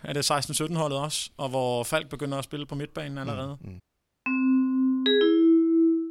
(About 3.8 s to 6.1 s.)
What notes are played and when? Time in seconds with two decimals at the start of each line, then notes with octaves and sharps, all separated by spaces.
4.26 C4
5.06 G#4
5.21 E4